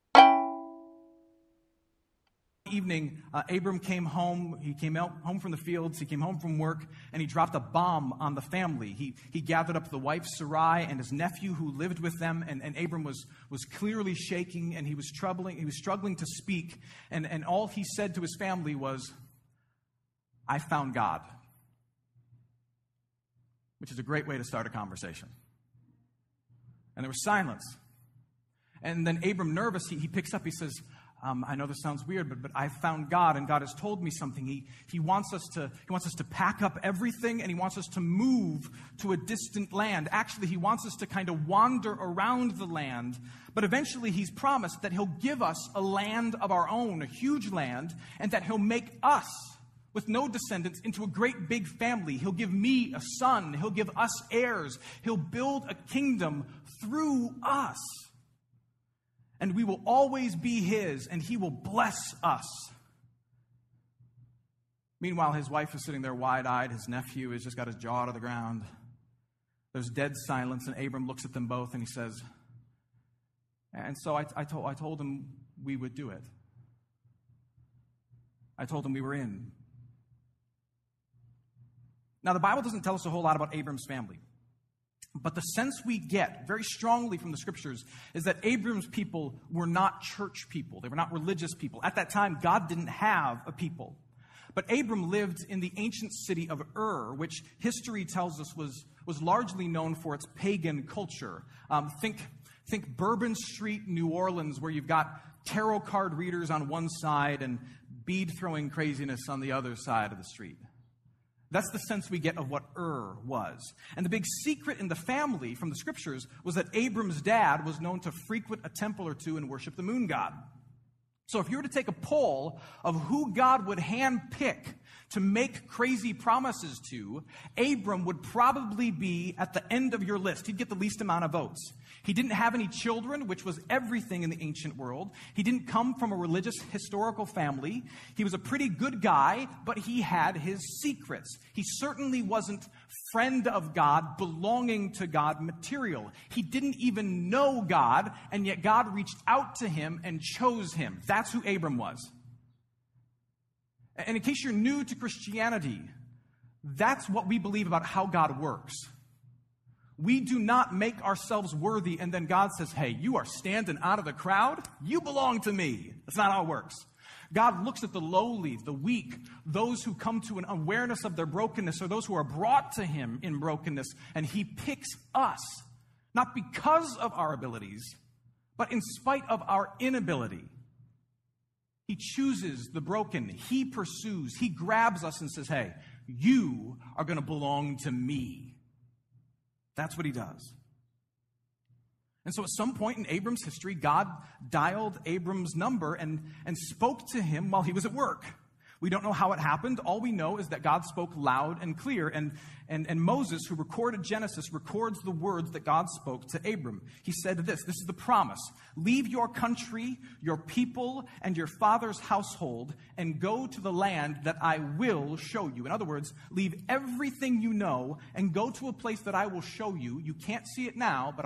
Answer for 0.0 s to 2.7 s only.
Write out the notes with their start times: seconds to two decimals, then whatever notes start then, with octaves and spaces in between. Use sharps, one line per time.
0.15 C#4 E4 G5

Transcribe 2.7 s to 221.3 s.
evening, uh, Abram came home. He came out home from the fields. He came home from work, and he dropped a bomb on the family. He, he gathered up the wife Sarai and his nephew who lived with them, and, and Abram was, was clearly shaking, and he was troubling. He was struggling to speak, and, and all he said to his family was, "I found God," which is a great way to start a conversation. And there was silence. And then Abram, nervous, he, he picks up. He says, um, I know this sounds weird, but, but I found God and God has told me something. He, he, wants us to, he wants us to pack up everything and He wants us to move to a distant land. Actually, He wants us to kind of wander around the land, but eventually He's promised that He'll give us a land of our own, a huge land, and that He'll make us with no descendants into a great big family. He'll give me a son. He'll give us heirs. He'll build a kingdom through us and we will always be His, and He will bless us. Meanwhile, his wife is sitting there wide eyed. His nephew has just got his jaw to the ground. There's dead silence, and Abram looks at them both and he says, And so I, I, told, I told him we would do it. I told him we were in. Now, the Bible doesn't tell us a whole lot about Abram's family. But the sense we get very strongly from the scriptures is that Abram's people were not church people. They were not religious people. At that time, God didn't have a people. But Abram lived in the ancient city of Ur, which history tells us was, was largely known for its pagan culture. Um, think, think Bourbon Street, New Orleans, where you've got tarot card readers on one side and bead throwing craziness on the other side of the street. That's the sense we get of what Ur was. And the big secret in the family from the scriptures was that Abram's dad was known to frequent a temple or two and worship the moon god. So if you were to take a poll of who God would handpick to make crazy promises to, Abram would probably be at the end of your list. He'd get the least amount of votes. He didn't have any children, which was everything in the ancient world. He didn't come from a religious historical family. He was a pretty good guy, but he had his secrets. He certainly wasn't friend of God, belonging to God material. He didn't even know God, and yet God reached out to him and chose him. That's who Abram was. And in case you're new to Christianity, that's what we believe about how God works. We do not make ourselves worthy and then God says, Hey, you are standing out of the crowd. You belong to me. That's not how it works. God looks at the lowly, the weak, those who come to an awareness of their brokenness, or those who are brought to Him in brokenness, and He picks us, not because of our abilities, but in spite of our inability. He chooses the broken. He pursues. He grabs us and says, Hey, you are going to belong to me. That's what he does. And so at some point in Abram's history, God dialed Abram's number and, and spoke to him while he was at work. We don't know how it happened. All we know is that God spoke loud and clear. And, and, and Moses, who recorded Genesis, records the words that God spoke to Abram. He said this this is the promise Leave your country, your people, and your father's household, and go to the land that I will show you. In other words, leave everything you know and go to a place that I will show you. You can't see it now, but